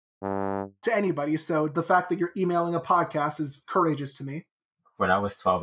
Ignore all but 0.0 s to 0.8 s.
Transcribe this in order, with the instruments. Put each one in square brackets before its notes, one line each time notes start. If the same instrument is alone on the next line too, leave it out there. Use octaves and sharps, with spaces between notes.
[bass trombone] G2